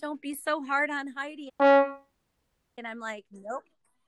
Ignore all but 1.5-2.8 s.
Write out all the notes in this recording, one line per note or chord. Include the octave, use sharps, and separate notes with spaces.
C#4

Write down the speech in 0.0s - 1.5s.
don't be so hard on Heidi,